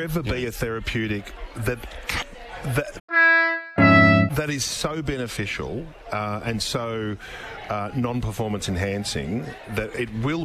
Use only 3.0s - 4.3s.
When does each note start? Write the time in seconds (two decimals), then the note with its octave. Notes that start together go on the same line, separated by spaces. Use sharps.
3.11 E4
3.78 F2 G#2 C#4 E5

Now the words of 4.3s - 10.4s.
that is so beneficial uh, and so uh, non-performance enhancing that it will